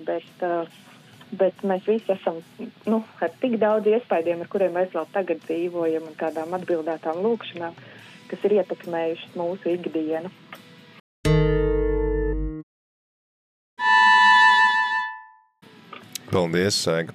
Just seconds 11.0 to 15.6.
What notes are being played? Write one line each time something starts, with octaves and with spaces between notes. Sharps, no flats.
G1 D#3 A4
A5 B5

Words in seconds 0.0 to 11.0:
bet, uh, bet mēs visi esam nu, ar tik daudz iespējām, ar kuriem mēs vēl tagad dzīvojam, un tādām atbildētām lūkšanām, kas ir ietekmējušas mūsu ikdienu.